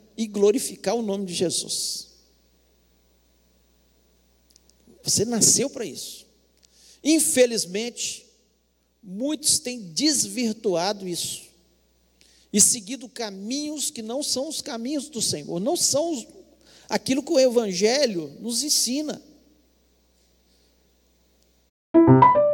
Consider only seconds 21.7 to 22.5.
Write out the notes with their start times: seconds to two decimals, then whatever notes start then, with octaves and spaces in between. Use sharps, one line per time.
21.94 E4
22.07 C3
22.22 B5
22.35 D5